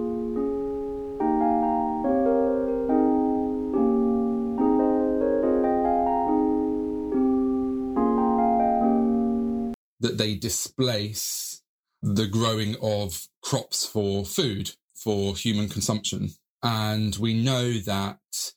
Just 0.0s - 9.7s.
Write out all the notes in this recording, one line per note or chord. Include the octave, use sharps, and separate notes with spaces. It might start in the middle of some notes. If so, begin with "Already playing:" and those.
Already playing: A#3 F4 G#4
C#4 G#4
A#3 D#4 G4 G5 A#5
F5 G#5
G5 A#5
C4 G4 C#5 F5
A#4 C#5
C5
A#4
C4 D#4 G#4 D#5 G5
A#3 C#4 G4
C4 D#4 G#4 G5 A#5
C5 D#5
C5
A#4 C#5
C4 F4 G#4 C5 D#5
D#5 G5
F5 G#5
G5 A#5
C4 D#4 G#4
C4 G4
A#3 C#4 F4 G#4 G#5 C6
G5 A#5
F5 G#5
D#5 G5
A#3 C#4 G4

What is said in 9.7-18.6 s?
that they displace the growing of crops for food for human consumption. And we know that